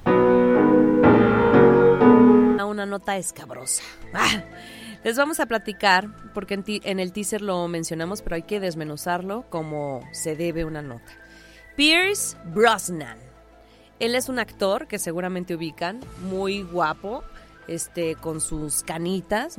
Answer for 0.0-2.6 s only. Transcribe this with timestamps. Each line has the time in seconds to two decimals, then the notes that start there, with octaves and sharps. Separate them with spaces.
0.06 B2 F#3 B3 B4
0.54 D#3 G#3 B3
0.95 B4
1.03 C2 A#2 F3 G#3 C4 A#4
1.52 C#3 F#3 A#3 D4
2.00 B2 G#3 B3 A4
2.25 G#4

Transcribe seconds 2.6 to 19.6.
a una nota escabrosa. Ah, les vamos a platicar, porque en, el teaser lo mencionamos, pero hay que desmenuzarlo como se debe una nota. Pierce Brosnan. Él es un actor que seguramente ubican, muy guapo, este, con sus canitas